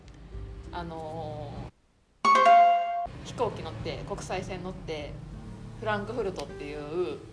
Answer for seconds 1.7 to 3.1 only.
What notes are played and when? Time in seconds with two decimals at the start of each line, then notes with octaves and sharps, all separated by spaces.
2.25 C#6
2.35 C5
2.45 F5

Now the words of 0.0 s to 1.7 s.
あの、